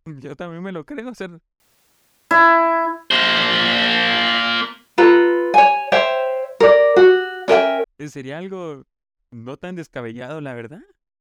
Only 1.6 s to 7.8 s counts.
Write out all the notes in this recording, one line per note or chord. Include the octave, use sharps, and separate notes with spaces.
E4
A#3 C5
F4 A4 B4 A#5
C#5 G#5
C5 C#5 E5 G5
A#4 D5
F#4
C#4 A#4 E5 G5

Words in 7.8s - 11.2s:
sería algo no tan descabellado, la verdad.